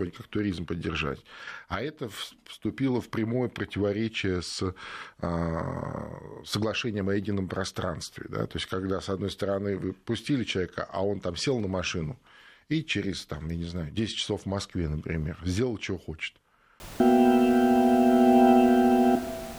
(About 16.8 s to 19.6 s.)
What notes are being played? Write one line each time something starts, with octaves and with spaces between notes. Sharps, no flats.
A#3 B3 F#4 E5 F5 G5